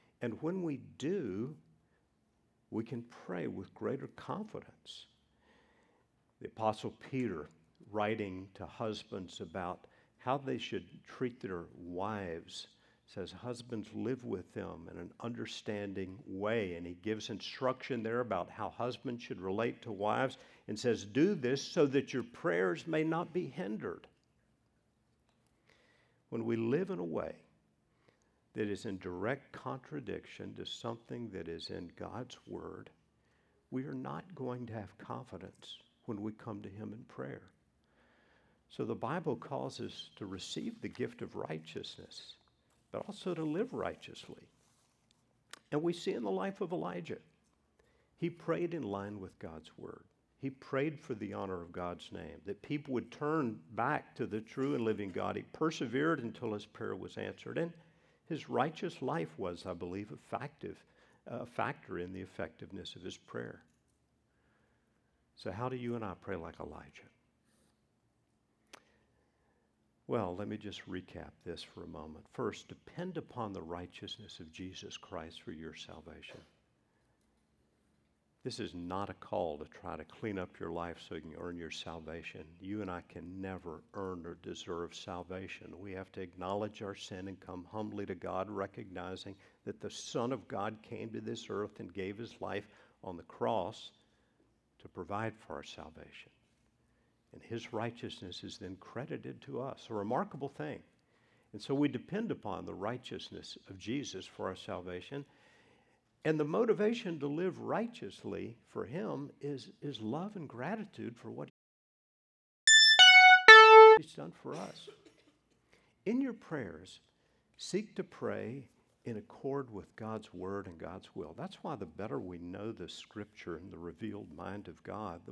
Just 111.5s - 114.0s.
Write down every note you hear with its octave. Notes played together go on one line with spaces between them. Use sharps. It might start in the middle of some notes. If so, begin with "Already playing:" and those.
A6
F#5
A4